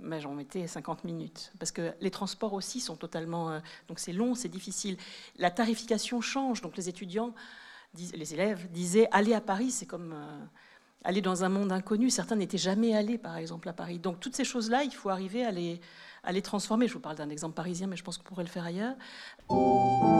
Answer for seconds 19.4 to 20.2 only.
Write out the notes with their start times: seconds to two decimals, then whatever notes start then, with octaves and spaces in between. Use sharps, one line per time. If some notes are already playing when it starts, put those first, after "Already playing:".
19.49 B2 G3 C4 G4 G5 A5
20.00 E3 A3 E4